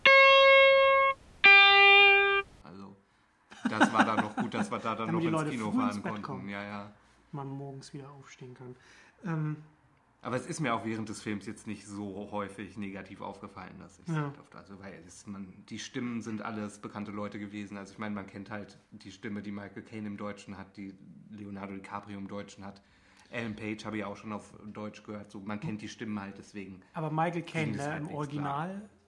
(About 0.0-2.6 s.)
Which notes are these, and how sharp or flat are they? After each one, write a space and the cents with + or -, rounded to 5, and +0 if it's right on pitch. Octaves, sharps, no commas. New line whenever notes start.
C#5 -35
G4 +25